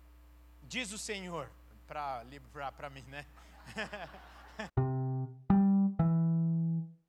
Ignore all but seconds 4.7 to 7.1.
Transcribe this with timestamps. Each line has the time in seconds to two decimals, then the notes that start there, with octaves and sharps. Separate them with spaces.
4.77 C3
5.50 G3
5.99 E3